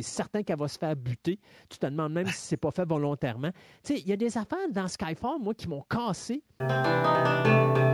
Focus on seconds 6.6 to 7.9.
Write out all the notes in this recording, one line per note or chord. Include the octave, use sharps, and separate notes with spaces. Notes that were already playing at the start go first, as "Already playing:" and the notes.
Already playing: C3 A#3
C4
E3 D4
D#4
C3
D4
C3 A3
C3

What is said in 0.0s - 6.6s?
certain qu'elle va se faire buter. Tu te demandes même si c'est pas fait volontairement. Tu sais, il y a des affaires dans Skyfall, moi, qui m'ont cassé,